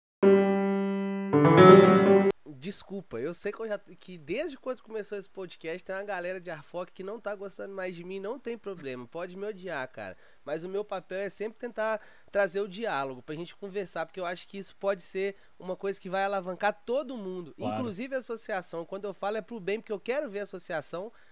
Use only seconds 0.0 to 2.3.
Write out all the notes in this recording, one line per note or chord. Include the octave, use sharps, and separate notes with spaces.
G3
D3
E3
F#3
G3
F#3
G3
G3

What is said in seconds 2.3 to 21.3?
Desculpa, eu sei que, eu já, que desde quando começou esse podcast tem uma galera de Arfoc que não tá gostando mais de mim, não tem problema, pode me odiar, cara. Mas o meu papel é sempre tentar trazer o diálogo pra gente conversar, porque eu acho que isso pode ser uma coisa que vai alavancar todo mundo, claro. inclusive a associação. Quando eu falo é pro bem, porque eu quero ver a associação